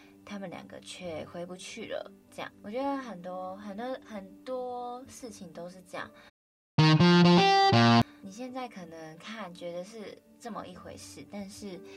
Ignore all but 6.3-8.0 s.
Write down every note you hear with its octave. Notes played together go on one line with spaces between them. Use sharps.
D#3
F3
F3
G4
A#2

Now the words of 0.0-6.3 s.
他们两个却回不去了。这样，我觉得很多很多很多事情都是这样。